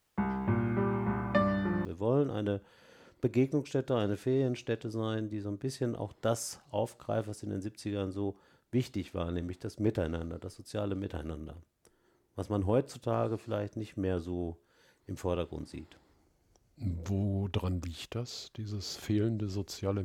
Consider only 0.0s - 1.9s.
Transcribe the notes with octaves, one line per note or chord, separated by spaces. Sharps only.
C2
A#2
G3
C2
G2 D5
F3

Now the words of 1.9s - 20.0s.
Wir wollen eine Begegnungsstätte, eine Ferienstätte sein, die so ein bisschen auch das aufgreift, was in den 70ern so wichtig war, nämlich das Miteinander, das soziale Miteinander. Was man heutzutage vielleicht nicht mehr so im Vordergrund sieht. Woran liegt das, dieses fehlende soziale